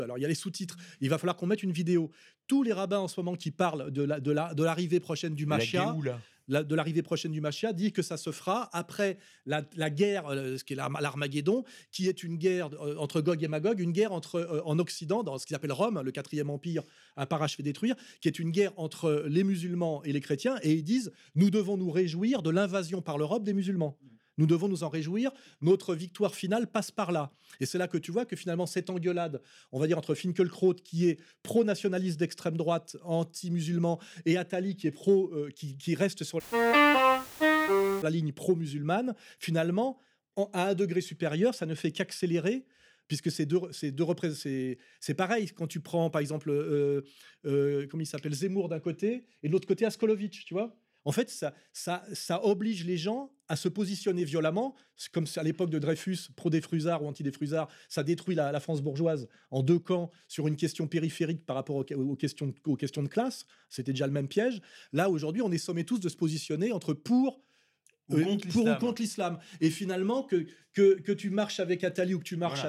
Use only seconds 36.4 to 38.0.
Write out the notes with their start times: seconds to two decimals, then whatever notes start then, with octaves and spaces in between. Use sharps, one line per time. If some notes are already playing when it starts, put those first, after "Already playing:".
36.51 A#3
36.72 D4
36.93 C4
37.40 D#4
37.66 G3